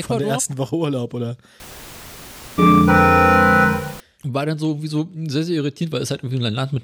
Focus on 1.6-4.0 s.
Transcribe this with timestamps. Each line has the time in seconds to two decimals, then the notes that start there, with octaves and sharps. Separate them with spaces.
2.58 F2 D3 G#3 D6
2.87 C4 A#4 B4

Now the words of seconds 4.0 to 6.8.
war dann so wie so sehr, sehr irritierend, weil es halt irgendwie ein Land mit,